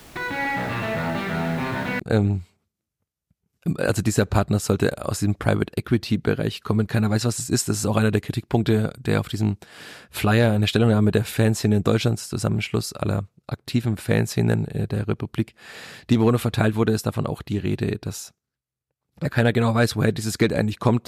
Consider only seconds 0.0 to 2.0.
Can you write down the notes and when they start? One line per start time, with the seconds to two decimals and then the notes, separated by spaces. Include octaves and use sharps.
0.17 B4
0.31 C#4
0.45 C#4
0.57 B1
0.69 A#2
0.83 A3
0.96 E2
1.15 G3
1.29 E2
1.58 C3
1.72 C2
1.85 B3